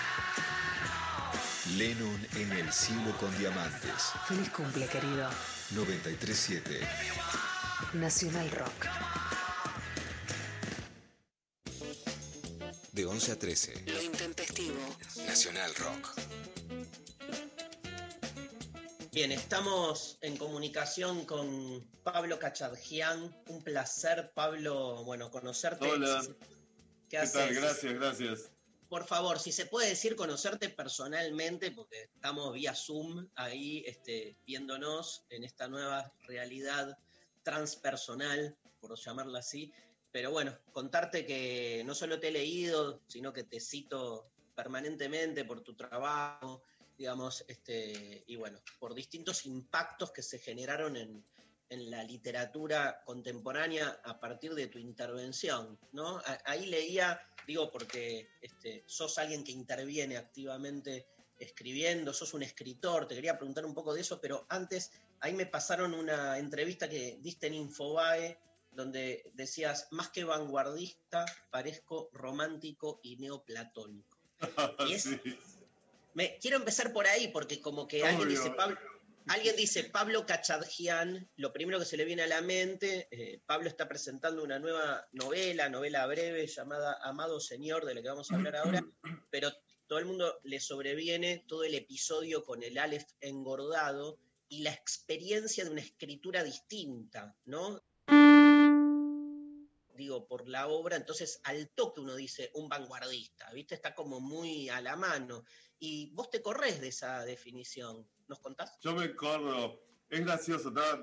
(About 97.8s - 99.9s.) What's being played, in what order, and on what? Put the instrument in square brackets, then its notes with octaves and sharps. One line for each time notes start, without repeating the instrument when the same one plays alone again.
[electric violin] D4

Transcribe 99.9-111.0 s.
Digo, por la obra, entonces al toque uno dice un vanguardista, ¿viste? Está como muy a la mano. Y vos te corres de esa definición, ¿nos contás? Yo me corro. Es gracioso, ¿tá?